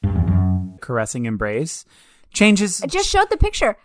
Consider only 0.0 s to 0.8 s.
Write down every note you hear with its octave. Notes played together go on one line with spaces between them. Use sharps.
G2
E2
F#2